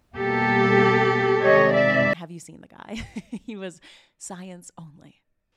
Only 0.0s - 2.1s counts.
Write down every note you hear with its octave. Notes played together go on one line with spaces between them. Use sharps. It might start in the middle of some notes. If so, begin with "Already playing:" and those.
B2 G3 A#3 G4 A4
C3 D#3 G#3 C#5 D#5
D5 E5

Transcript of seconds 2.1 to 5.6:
Have you seen the guy? he was science only.